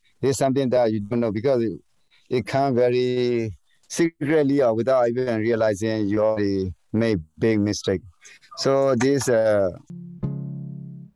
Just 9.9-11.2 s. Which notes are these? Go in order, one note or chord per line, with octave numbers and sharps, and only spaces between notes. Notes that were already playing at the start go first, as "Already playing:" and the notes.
Already playing: C#3 F3
C#3 F3 G#3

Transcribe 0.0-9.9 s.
there's something that you don't know because it, it very secretly or without even realizing you already made big mistake. So this uh,